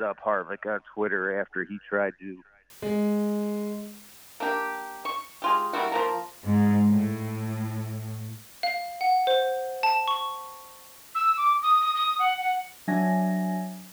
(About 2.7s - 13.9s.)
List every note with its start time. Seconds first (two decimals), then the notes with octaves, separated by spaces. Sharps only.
2.82 G#3
4.40 A#3 D4 G4
5.05 C#6
5.42 G#3 F4 G4
5.73 G3 A#3 E4 F#4
5.92 F3 A#3 A#5
6.45 G#2
6.88 A2
8.63 F5
9.01 F#5
9.27 C5
9.83 A5
10.08 C#6
11.15 E6
11.37 D6
11.62 D#6
11.81 D#6
11.95 D#6
12.19 F#5
12.41 F#5
12.87 F#3 D4 E5 G#5 G#6 A#6